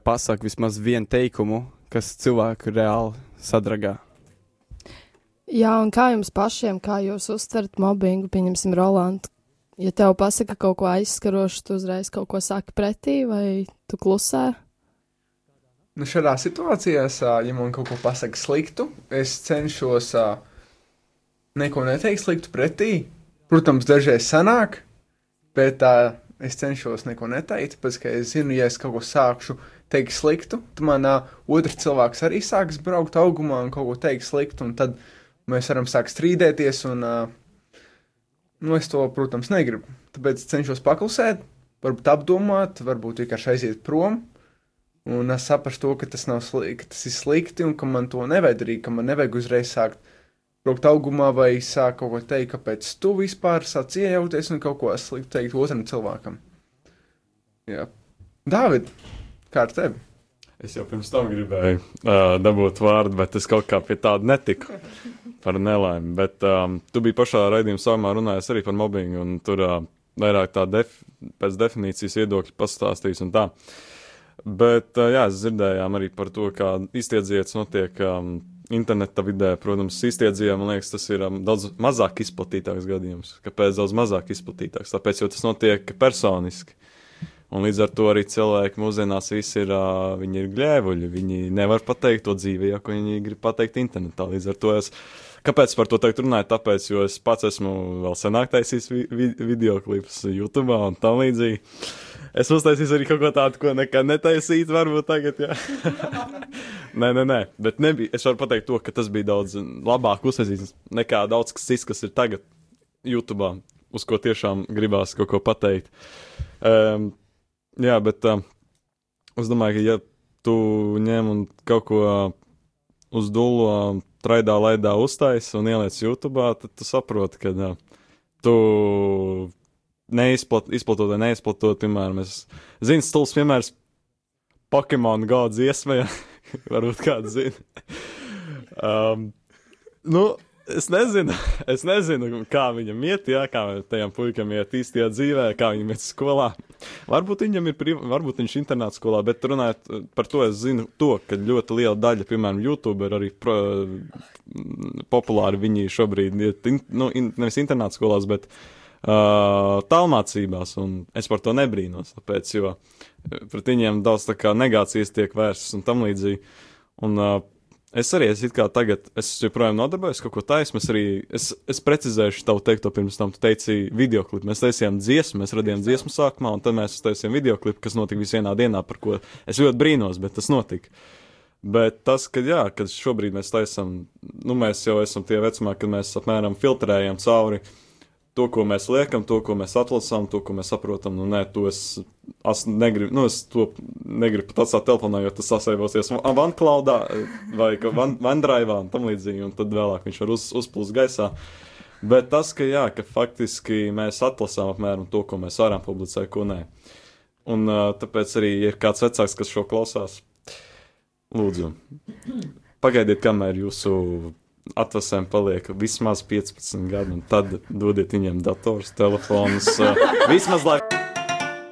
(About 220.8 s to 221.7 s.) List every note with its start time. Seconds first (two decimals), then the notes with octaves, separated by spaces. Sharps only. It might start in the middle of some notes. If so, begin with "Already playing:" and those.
Already playing: A3
220.91 F#4
221.16 F4
221.29 F4
221.40 D4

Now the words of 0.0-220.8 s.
pasaka vismaz vienu teikumu, kas cilvēku reāli sadragā. Jā, un kā jums pašiem, kā jūs uztverat mobbingu, pieņemsim, Rolandu? Ja tev pasaka kaut ko aizskarošu, tu uzreiz kaut ko saki pretī, vai tu klusē? Nu, šādā situācijā, ja man kaut ko pasaka sliktu, es cenšos neko neteikt sliktu pretī. Protams, dažreiz sanāk, bet uh, es cenšos neko neteikt, tāpēc, ka es zinu, ja es kaut ko sākšu teikt sliktu, tad man uh, otrs cilvēks arī sāks braukt augumā un kaut ko teikt sliktu, un tad mēs varam sākt strīdēties, un uh, nu, es to, protams, negribu. Tāpēc cenšos paklusēt, varbūt apdomāt, varbūt vienkārši aiziet prom. Un es saprotu, to, ka tas, nav sli ka tas ir slikti un ka man to nevajag darīt, ka man nevajag uzreiz sākt braukt augumā vai sākt kaut ko teikt, kāpēc tu vispār sāc iejaukties un kaut ko sliktu teikt otram cilvēkam. Jā, Dāvid, kā ar tevi? Es jau pirms tam gribēju uh, dabūt vārdu, bet es kaut kā pie tāda netiku par nelaimi. Bet um, tu biji pašā raidījuma sākumā runājis arī par mobbingu, un tur uh, vairāk tā def pēc definīcijas viedokļa pastāstījis un tā. Bet, uh, jā, dzirdējām arī par to, kā iztiedziets notiek um, interneta vidē. Protams, iztiedzījā, man liekas, tas ir um, daudz mazāk izplatītāks gadījums. Kāpēc daudz mazāk izplatītāks? Tāpēc, jo tas notiek personiski. Un līdz ar to arī cilvēki mūsdienās visi ir, uh, viņi ir gļēvuļi. Viņi nevar pateikt to dzīvē, ja ko viņi grib pateikt internetā. Līdz ar to es, kāpēc par to teikt runāju? Tāpēc, jo es pats esmu vēl senāk taisījis vi vi video klipus YouTube un tam līdzīgi. Es uztaisīju arī kaut ko tādu, ko nekad netaisītu, varbūt tagad, nē, nē, nē, bet nebija. Es varu pateikt to, ka tas bija daudz labāk uztaisīts nekā daudz kas cits, kas ir tagad YouTube, uz ko tiešām gribās kaut ko pateikt. Um, jā, bet uh, es domāju, ka ja tu ņem un kaut ko uz dūlo traidā laidā uztais un ieliec YouTube, tad tu saproti, ka uh, tu neizplat, izplatot vai neizplatot, piemēram, es zinu, stulbs piemērs Pokemon Go dziesmē, varbūt kāds zina. um, nu, es nezinu, es nezinu, kā viņam iet, jā, kā tajam puikam iet īstajā dzīvē, kā viņam iet skolā. Varbūt ir, priv... varbūt viņš ir internāta skolā, bet runājot par to, es zinu to, ka ļoti liela daļa, piemēram, YouTube ir arī pro... populāri viņi šobrīd iet, in... nu, in... nevis internāta skolās, bet uh, tālmācībās, un es par to nebrīnos, tāpēc, jo pret viņiem daudz tā kā negācijas tiek vērstas un tam līdzīgi. Un uh, es arī it kā tagad, es joprojām nodarbojos kaut ko taisnu, es arī, es, es precizēšu tavu teikto pirms tam, tu teici videoklipu, mēs taisījām dziesmu, mēs radījām dziesmu sākumā, un tad mēs taisījām videoklipu, kas notika vienā dienā, par ko es ļoti brīnos, bet tas notika. Bet tas, ka, jā, kad šobrīd mēs taisām, nu, mēs jau esam tie vecumā, kad mēs apmēram filtrējam cauri to, ko mēs liekam, to, ko mēs atlasām, to, ko mēs saprotam. Nu, nē, to es, es negribu, nu, es to negribu pat atstāt telefonā, jo tas sasēvosies OneCloudā vai OneDrive un tam līdzīgi, un tad vēlāk viņš var uz, uzplūst gaisā. Bet tas, ka, jā, ka faktiski mēs atlasām apmēram to, ko mēs varam publicēt, ko nē. Un tāpēc arī, ja kāds vecāks, kas šo klausās, lūdzu, pagaidiet, kamēr jūsu atvasēm paliek vismaz 15 gadi, un tad dodiet viņiem dators, telefonus. Vismaz, lai